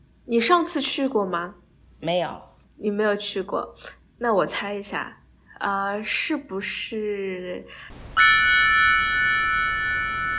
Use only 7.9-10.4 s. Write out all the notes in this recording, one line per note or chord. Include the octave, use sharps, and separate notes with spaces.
E6 F#6 A6 C#7 D7